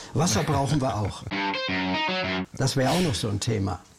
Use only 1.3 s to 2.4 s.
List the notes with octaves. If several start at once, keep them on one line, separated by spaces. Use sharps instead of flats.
G2
C5
F#2
D#4
F#3
F#2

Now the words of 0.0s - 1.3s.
Wasser brauchen wir auch.